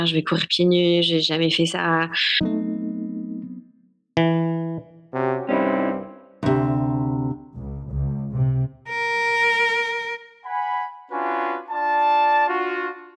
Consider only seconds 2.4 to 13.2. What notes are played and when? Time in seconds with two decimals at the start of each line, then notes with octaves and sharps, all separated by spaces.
2.41 F#3 A3 B3 C4 D#4
4.17 E3
5.14 C3 C#4 F#4 G4
5.49 C2 G2 G3 C4 C#4 D#4 E4
6.43 D2 C3
7.56 C#2
7.90 C#2
8.32 C3
8.89 A#4
10.45 F#5 G#5 B5
11.12 C#4 D4 F4 F#4 B4 G#5
11.70 D4 F4 D5 A5
12.47 D4 F4 F#4